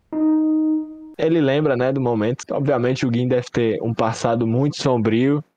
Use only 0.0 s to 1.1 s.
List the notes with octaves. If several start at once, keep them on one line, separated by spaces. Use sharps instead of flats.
D#4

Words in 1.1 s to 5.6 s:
Ele lembra, né, do momento. Obviamente o Gin deve ter um passado muito sombrio.